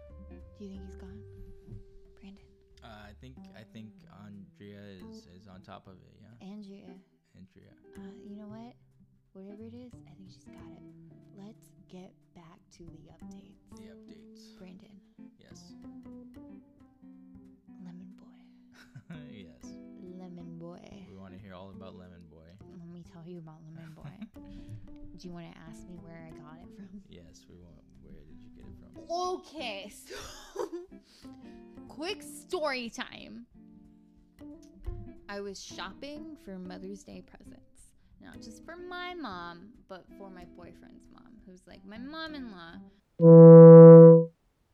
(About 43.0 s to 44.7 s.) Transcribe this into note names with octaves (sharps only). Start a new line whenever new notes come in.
E3 B4